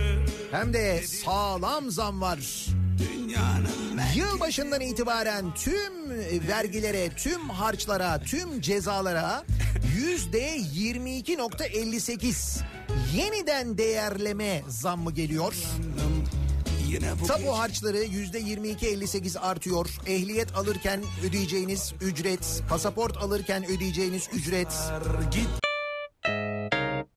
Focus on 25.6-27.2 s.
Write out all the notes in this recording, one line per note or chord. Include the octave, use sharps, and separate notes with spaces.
D5
G#2 C3 D#5 E5
C2 C#3 D#4 A#4 C#5 F5